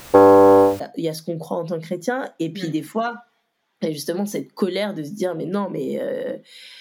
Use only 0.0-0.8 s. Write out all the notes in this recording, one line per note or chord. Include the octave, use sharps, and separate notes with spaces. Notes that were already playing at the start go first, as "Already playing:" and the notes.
G2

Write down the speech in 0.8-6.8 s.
a, y a ce qu'on croit en tant que chrétien et puis mm. des fois y a justement cette colère de se dire mais non mais euh,